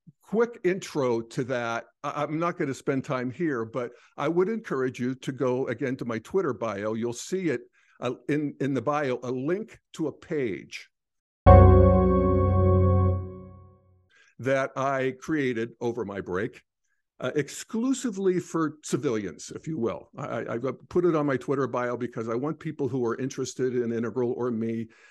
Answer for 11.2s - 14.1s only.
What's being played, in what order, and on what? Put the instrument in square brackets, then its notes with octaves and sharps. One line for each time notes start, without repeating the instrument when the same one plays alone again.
[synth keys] C2 F#2 F#4 C5 C#5 C#6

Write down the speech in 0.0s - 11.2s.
quick intro to that. I'm not going to spend time here, but I would encourage you to go again to my Twitter bio. You'll see it uh, in in the bio a link to a page